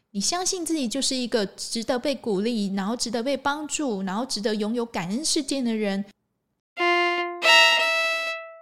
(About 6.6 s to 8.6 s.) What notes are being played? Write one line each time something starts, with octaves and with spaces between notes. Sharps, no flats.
F4
E5 A#5
E5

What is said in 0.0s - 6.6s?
你相信自己就是一个值得被鼓励，然后值得被帮助，然后值得拥有感恩事件的人。